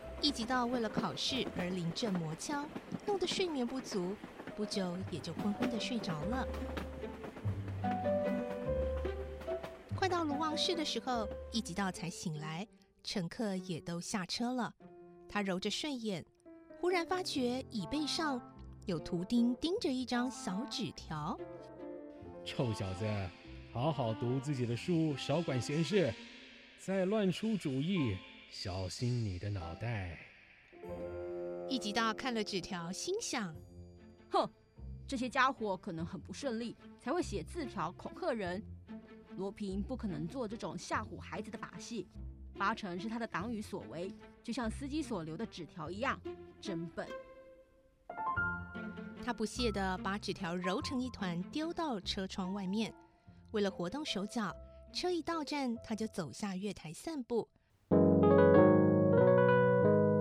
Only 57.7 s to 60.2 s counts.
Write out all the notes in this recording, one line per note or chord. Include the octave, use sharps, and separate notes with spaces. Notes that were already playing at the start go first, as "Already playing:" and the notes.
F#2 E3 G#3
G#4
C#5
B4
G#2 D#3 F#3 C#5
A#4
B2 F#3 B4
C#5
B4
B4
G#2 D#3 G#3